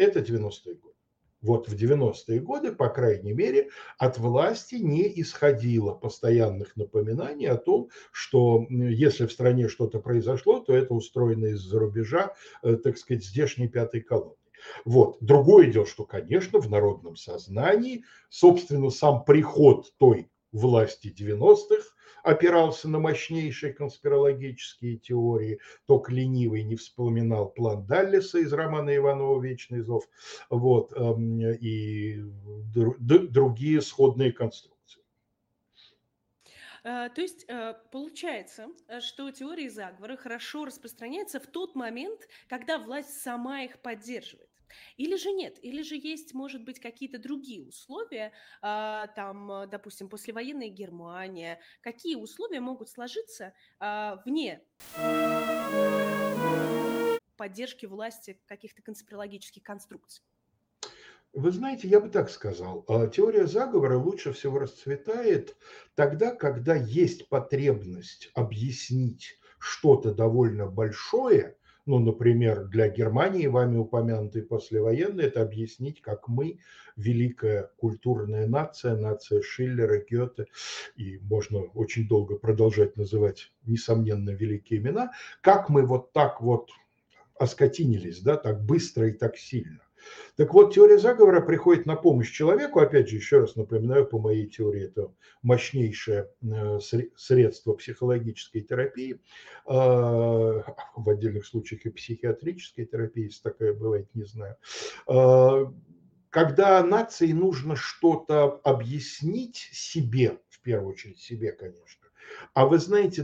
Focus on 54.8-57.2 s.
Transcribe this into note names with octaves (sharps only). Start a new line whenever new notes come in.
D#3 A#3 D#4 E5
D#3 G#3 D#4 C#5
D#3 A#3 C#4 E4 B4
A#4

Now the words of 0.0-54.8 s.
это 90-е годы. Вот в 90-е годы, по крайней мере, от власти не исходило постоянных напоминаний о том, что если в стране что-то произошло, то это устроено из-за рубежа, э, так сказать, здешней пятой колонны. Вот. Другое дело, что, конечно, в народном сознании, собственно, сам приход той власти 90-х опирался на мощнейшие конспирологические теории. Только ленивый не вспоминал план Даллеса из романа Иванова «Вечный зов» вот, эм, и другие сходные конструкции. Э, то есть э, получается, что теории заговора хорошо распространяются в тот момент, когда власть сама их поддерживает. Или же нет, или же есть, может быть, какие-то другие условия, а, там, допустим, послевоенная Германия, какие условия могут сложиться а, вне